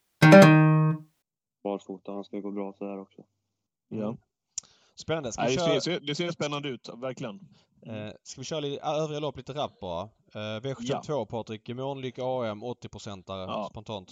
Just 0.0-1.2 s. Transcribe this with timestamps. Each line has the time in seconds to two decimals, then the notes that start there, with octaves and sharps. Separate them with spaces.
0.22 D#3
0.32 G3
0.42 D#3